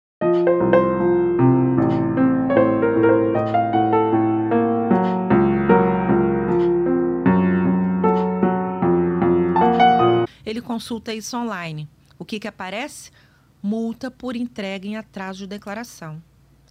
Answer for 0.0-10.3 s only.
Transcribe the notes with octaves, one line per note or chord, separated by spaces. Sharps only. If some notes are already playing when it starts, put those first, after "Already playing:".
F3 D#5
C5
C2
C5
F3
C3
A1
C4
C#5
A2 C5
A#4
A2
A#4
C5
A2 D#5
F5
A2 F#5
A4
A2
A#3
F#3
C#2
F#3 A#4
C#2
F3
C4
F#2
F#2
F#3 A4
F#3
F2
F2
A5
A#3 F#5
F#5
A#2 D#6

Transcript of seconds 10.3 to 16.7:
ele consulta isso online. O que, que aparece? Multa por entrega em atraso de declaração.